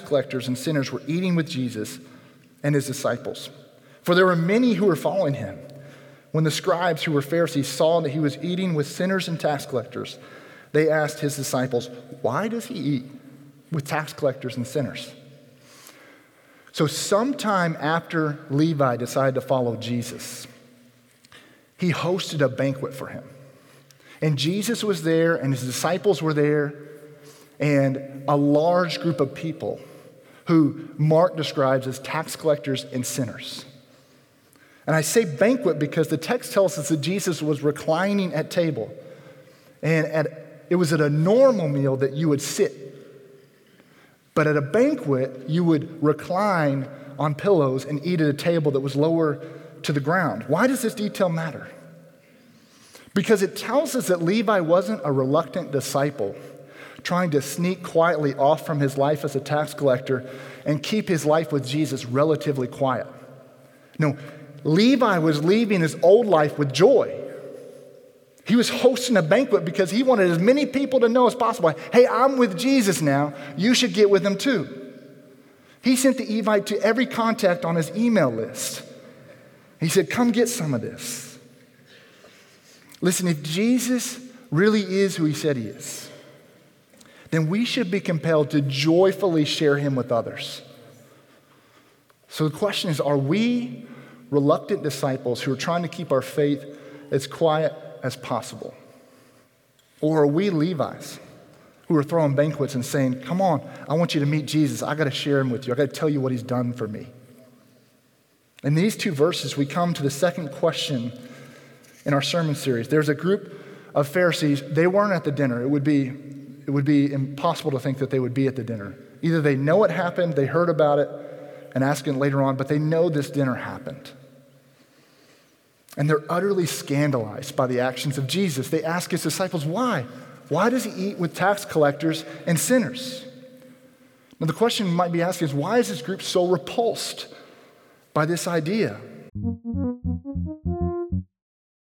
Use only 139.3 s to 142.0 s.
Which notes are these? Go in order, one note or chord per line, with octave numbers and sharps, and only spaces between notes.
G#2
F#2 A#3
A#3
F#2 C#4
B3
F2 B3
C#4
F2
D#4
F2 F4
F2
F#2